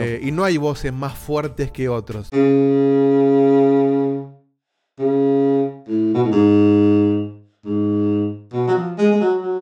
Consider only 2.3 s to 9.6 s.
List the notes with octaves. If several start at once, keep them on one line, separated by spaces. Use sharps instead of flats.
C#3
C#3
A2
B2
A2
G#2
G#2
B2
F#3
F3
G#3
G#3
F#3
F#3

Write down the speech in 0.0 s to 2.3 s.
Eh, y no hay bosses más fuertes que otros.